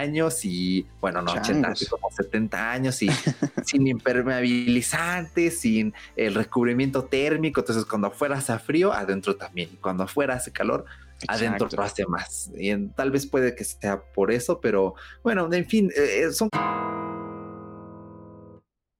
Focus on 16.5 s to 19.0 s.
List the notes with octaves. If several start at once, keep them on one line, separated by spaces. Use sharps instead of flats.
E2 G#2 E3 G#3 A#3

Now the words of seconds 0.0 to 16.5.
años y, bueno, no 80, como 70 años y sin impermeabilizante, sin el recubrimiento térmico. Entonces, cuando afuera hace frío, adentro también. Cuando afuera hace calor, adentro hace más. Y tal vez puede que sea por eso, pero bueno, en fin, eh, eh, son